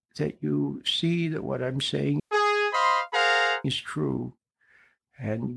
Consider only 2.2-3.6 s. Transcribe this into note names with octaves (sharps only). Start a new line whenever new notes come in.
G#4
C5 D#5 F5 B5 C6
G#4 A#4 C5 F5 F#5 A#5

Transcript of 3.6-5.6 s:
is true and